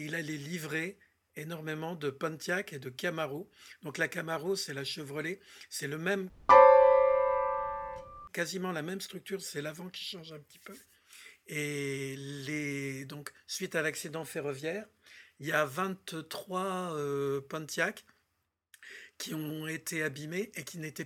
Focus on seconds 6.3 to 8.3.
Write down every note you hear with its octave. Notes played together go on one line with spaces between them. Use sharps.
C5 C#5 A5 B5 D6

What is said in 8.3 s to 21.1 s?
quasiment la même structure, c'est l'avant qui change un petit peu. Et les, donc, suite à l'accident ferroviaire, il y a 23 euh, Pontiac qui ont été abîmés et qui n'étaient